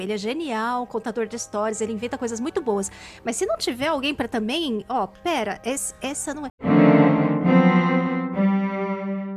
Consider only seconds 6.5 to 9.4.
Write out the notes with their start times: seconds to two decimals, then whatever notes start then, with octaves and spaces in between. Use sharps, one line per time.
6.64 D3 D#3 F3 A3 C4 C#4
7.41 F3 F#3 B3 C4
8.34 G3